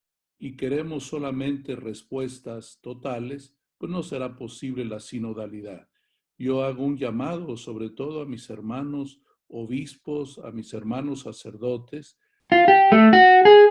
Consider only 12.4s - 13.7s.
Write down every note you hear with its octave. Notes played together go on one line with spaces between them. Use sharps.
F4
G4
A3
F#4
G#4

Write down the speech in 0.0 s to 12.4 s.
y queremos solamente respuestas totales, pues no será posible la sinodalidad. Yo hago un llamado sobre todo a mis hermanos obispos, a mis hermanos sacerdotes,